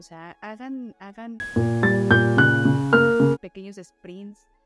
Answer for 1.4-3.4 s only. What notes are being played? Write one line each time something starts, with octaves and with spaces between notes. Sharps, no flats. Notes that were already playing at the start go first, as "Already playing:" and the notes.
Already playing: G#6
A#2
G3 A6
A#2 G6
C#3 F#6
C#3
A#3 F6
C#3